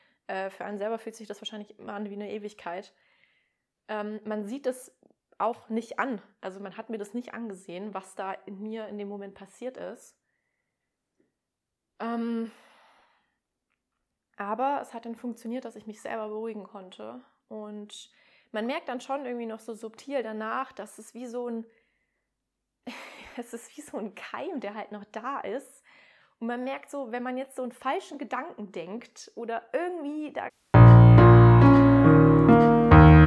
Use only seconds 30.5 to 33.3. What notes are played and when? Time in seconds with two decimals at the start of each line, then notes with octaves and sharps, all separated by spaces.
30.74 A#1
31.18 A#2
31.61 C#4
32.04 D#3
32.49 A#3
32.91 D#2